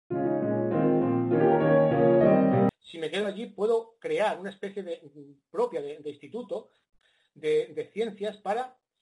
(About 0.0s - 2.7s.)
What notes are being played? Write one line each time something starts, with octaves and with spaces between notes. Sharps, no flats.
C#3 G#3 C#4 F4
D#4
A#2 G#3 C#4
D#3 G#3 C4 F4
A#2 F3 C4
D#3 A#3 C#4 F4
G4
A#4
D#3 A#3 C#4 C#5
C#3 F3 A#3 C#4
C#5
D#3 G3 C4 D#5
C3 G3 A#3